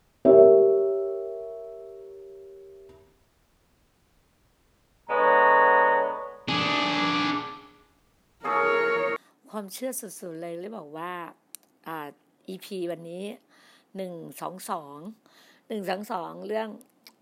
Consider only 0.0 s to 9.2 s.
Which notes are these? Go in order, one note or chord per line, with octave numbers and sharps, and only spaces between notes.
G4 A#4 C#5 E5
D3 G#3 B3 C#5 A#5
D4 G#4
A3 G#4 A#4 C#5 D#6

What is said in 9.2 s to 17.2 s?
ความเชื่อสุดๆเลยเลยบอกว่าอ่า EP วันนี้ หนึ่งสองสองหนึ่งสองสองเรื่อง